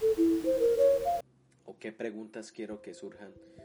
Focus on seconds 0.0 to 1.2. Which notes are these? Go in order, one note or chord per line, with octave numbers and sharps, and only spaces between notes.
A4
E4
C5
A#4
C#5
F5